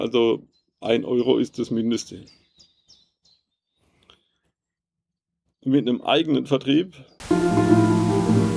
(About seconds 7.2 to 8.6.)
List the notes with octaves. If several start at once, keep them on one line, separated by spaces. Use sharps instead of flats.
F3 F4
A2
F4
A2 E4
F3
E3 G4
A2 A#3
C#4